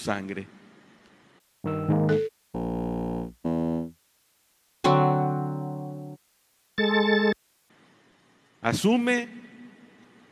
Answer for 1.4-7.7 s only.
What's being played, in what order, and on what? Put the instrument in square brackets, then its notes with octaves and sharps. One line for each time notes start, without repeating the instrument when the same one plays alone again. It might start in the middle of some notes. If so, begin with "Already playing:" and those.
[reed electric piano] G2 D#3 E6
[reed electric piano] G#2 G#3 A#3 [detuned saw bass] D#3
[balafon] A4
[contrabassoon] A#1
E2
[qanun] D3 F#3 C4 F#4
[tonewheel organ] G#3 A4 A6